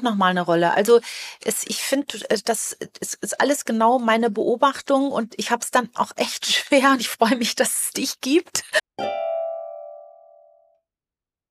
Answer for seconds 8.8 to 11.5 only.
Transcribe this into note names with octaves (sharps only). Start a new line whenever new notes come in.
D5 E5 F5 G5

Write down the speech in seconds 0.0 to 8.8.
nochmal eine Rolle. Also es, ich finde, äh, das ist alles genau meine Beobachtung und ich habe es dann auch echt schwer und ich freue mich, dass es dich gibt